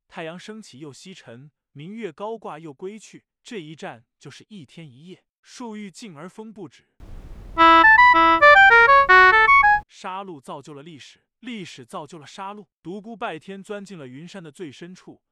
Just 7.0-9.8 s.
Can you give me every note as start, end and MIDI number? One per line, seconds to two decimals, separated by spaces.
7.59 7.82 64
7.84 7.97 81
7.98 8.12 83
8.14 8.36 64
8.42 8.52 74
8.56 8.68 79
8.70 8.86 70
8.88 9.02 73
9.09 9.28 66
9.32 9.44 69
9.48 9.60 85
9.63 9.75 80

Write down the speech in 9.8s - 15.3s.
杀戮造就了历史，历史造就了杀戮。独孤拜天钻进了云山的最深处。